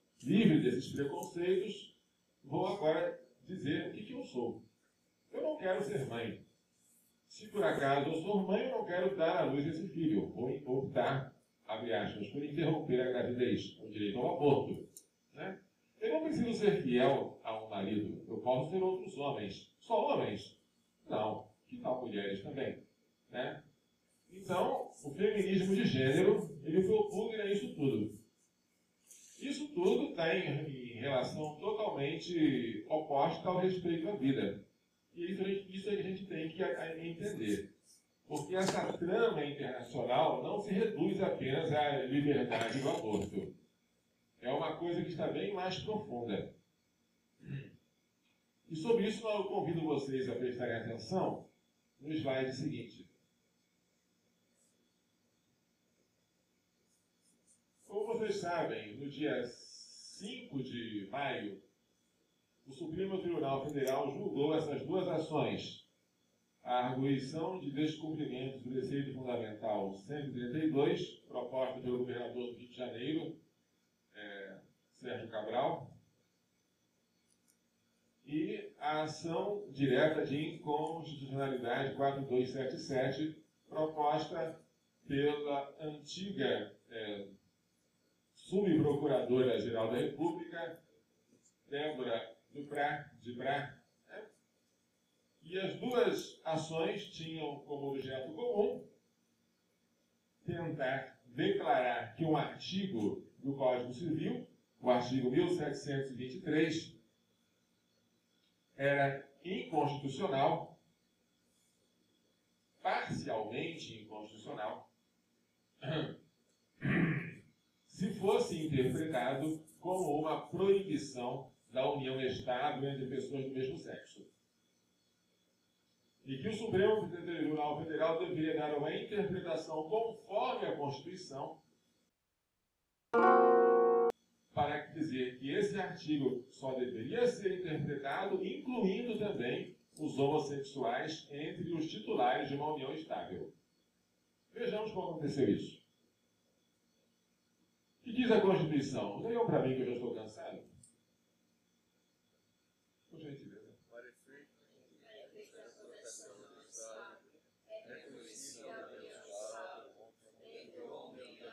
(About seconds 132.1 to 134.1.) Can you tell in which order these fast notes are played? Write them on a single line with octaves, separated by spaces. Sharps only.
A#3 F3 F#4 C4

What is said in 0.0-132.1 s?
livre desses preconceitos, vou agora dizer o que, que eu sou. Eu não quero ser mãe. Se por acaso eu sou mãe, eu não quero dar à luz esse filho. Vou optar, abre aspas, por interromper a gravidez, com direito ao aborto. Né? Eu não preciso ser fiel a um marido. Eu posso ter outros homens. Só homens? Não. Que tal mulheres também? Né? Então, o feminismo de gênero, ele propugna isso tudo. Isso tudo está em, em, relação totalmente oposta ao respeito à vida. E isso, isso é a gente tem que entender. Porque essa trama internacional não se reduz apenas à liberdade do aborto. É uma coisa que está bem mais profunda. E sobre isso eu convido vocês a prestarem atenção no slide seguinte. Como vocês sabem, no dia 5 de maio, o Supremo Tribunal Federal julgou essas duas ações. A arguição de descumprimento do preceito fundamental 132, proposta pelo governador do Rio de Janeiro, é, Sérgio Cabral, e a ação direta de inconstitucionalidade 4277, proposta pela antiga é, subprocuradora-geral da República, Débora Duprá, de Brá. Né? E as duas ações tinham como objeto comum tentar declarar que um artigo do Código Civil, o artigo 1723, era inconstitucional, parcialmente inconstitucional, se fosse interpretado como uma proibição da união estável entre pessoas do mesmo sexo. E que o Supremo Tribunal Federal deveria dar uma interpretação conforme a Constituição